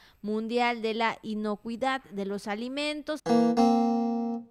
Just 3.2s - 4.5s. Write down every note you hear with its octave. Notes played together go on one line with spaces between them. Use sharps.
E3 A#3
A#3 C4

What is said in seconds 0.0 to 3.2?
Mundial de la Inocuidad de los Alimentos.